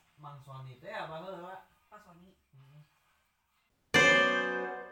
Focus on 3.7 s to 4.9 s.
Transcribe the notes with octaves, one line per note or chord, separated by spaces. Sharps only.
F#3 B3 C#4 C5 D5